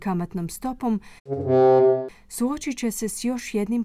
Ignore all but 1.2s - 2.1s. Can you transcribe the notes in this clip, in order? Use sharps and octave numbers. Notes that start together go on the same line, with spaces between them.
C#3
G2
C3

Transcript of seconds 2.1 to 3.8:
suočit će se s još jednim